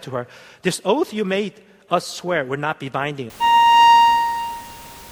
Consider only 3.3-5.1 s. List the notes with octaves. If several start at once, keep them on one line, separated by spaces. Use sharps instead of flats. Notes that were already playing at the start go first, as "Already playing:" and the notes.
A#5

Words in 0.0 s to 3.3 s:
to her, This oath you made us swear will not be binding